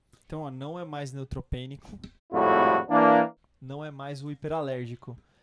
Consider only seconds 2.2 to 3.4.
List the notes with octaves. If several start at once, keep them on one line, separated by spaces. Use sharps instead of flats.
G#1 F2 A2 G3 E4 F#4
E3 A#3 D4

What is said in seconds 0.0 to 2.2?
Então, ó, não é mais neutropênico,